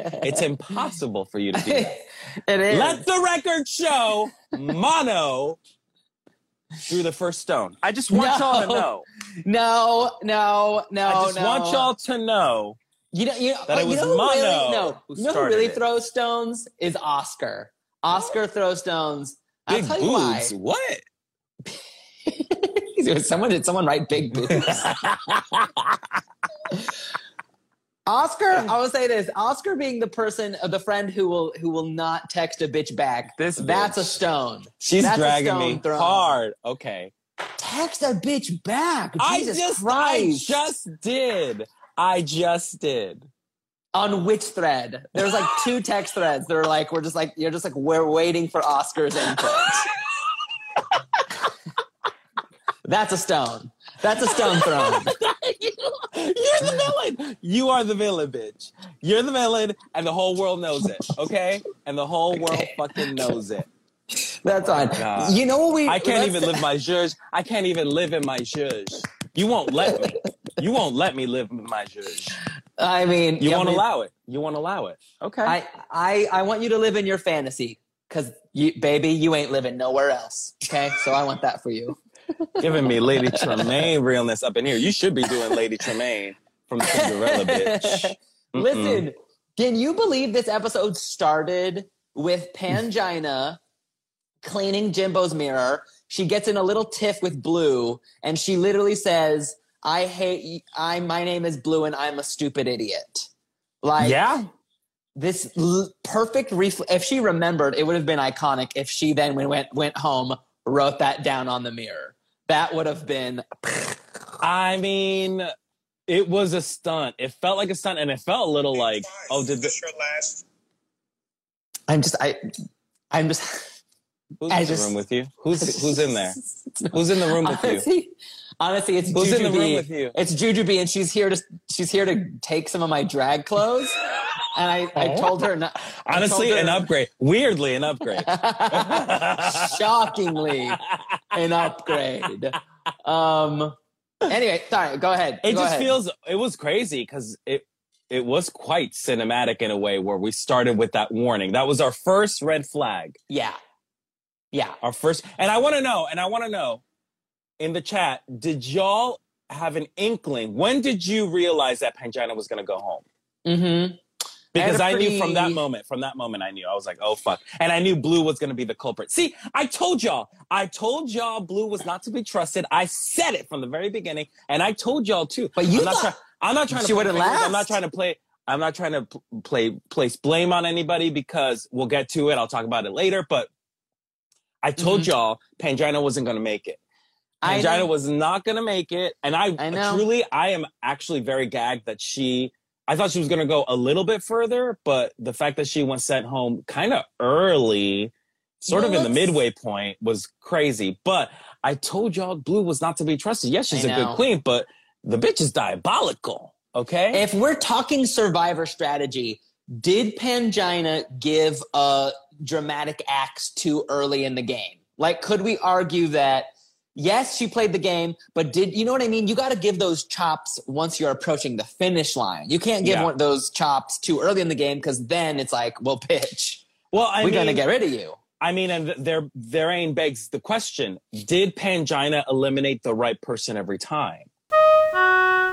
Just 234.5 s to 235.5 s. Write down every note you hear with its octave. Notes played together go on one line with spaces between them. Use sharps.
D#5
F#4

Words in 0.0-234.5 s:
It's impossible for you to do that. it is. Let the record show Mano through the first stone. I just want No. y'all to know. no, no, no. I just no. want y'all to know. You know, you know, that it you was know Mano really, no, who you know who really it. throws stones is Oscar. Oscar throws stones. I'll Big tell you why. boobs. What? someone did someone write big boobs? Oscar, I will say this: Oscar being the person, uh, the friend who will who will not text a bitch back. This that's bitch. a stone. She's That's dragging stone me thrown. hard. Okay. Text a bitch back. I just, Christ! I just did. I just did. on which thread? There's like two text threads. They're like, we're just like, you're just like, we're waiting for Oscar's input. That's a stone. That's a stone thrown. You're the villain. You are the villain, bitch. You're the villain, and the whole world knows it. Okay, and the whole world fucking knows it. That's oh fine. God. You know what we? I can't even live my zhuzh. I can't even live in my zhuzh. You won't let me. You won't let me live in my zhuzh. I mean, You yeah, won't we- allow it. You won't allow it. Okay. I, I, I want you to live in your fantasy, cause you, baby, you ain't living nowhere else. Okay, so I want that for you. Giving me Lady Tremaine realness up in here. You should be doing Lady Tremaine from Cinderella, bitch. Listen, can you believe this episode started with Pangina cleaning Jimbo's mirror? She gets in a little tiff with Blu, and she literally says, "I hate. I. My name is Blu, and I'm a stupid idiot." Like, Yeah. this l- perfect refl- if she remembered it would have been iconic if she then went went home wrote that down on the mirror that would have been I mean, it was a stunt. It felt like a stunt, and it felt a little like, oh, did this your last? i'm just i i'm just who's I in just- the room with you? Who's who's in there? Who's in the room with you? honestly, honestly it's Who's in the Jujubee. room with you? it's Jujubee, and she's here to she's here to take some of my drag clothes and i i told her not Honestly, told an upgrade. Weirdly, an upgrade. shockingly an upgrade um anyway sorry go ahead It Go just ahead. feels it was crazy because it it was quite cinematic in a way where we started with that warning. That was our first red flag. yeah yeah Our first, and I want to know, and I want to know in the chat, did y'all have an inkling? When did you realize that Pangina was going to go home? mm-hmm Because I knew from that moment, from that moment, I knew. I was like, oh, fuck. And I knew Blu was going to be the culprit. See, I told y'all. I told y'all Blu was not to be trusted. I said it from the very beginning. And I told y'all too. But you I'm not, try- I'm not trying to she wouldn't favorites. I'm not trying to play. I'm not trying to play place blame on anybody because we'll get to it. I'll talk about it later. But I told Mhm. y'all Pangina wasn't going to make it. Pangina was not going to make it. And I, I truly, I am actually very gagged that she, I thought she was going to go a little bit further, but the fact that she was sent home kind of early, sort Well, of in the midway point was crazy. But I told y'all Blu was not to be trusted. Yes, she's I a good queen, but the bitch is diabolical. Okay. if we're talking survivor strategy did pangina give a dramatic axe too early in the game like could we argue that yes she played the game but did you know what i mean you got to give those chops once you're approaching the finish line you can't give Yeah. one, those chops too early in the game because then it's like well bitch well, I we're mean, gonna get rid of you I mean, and th- their their aim begs the question: Did Pangina eliminate the right person every time,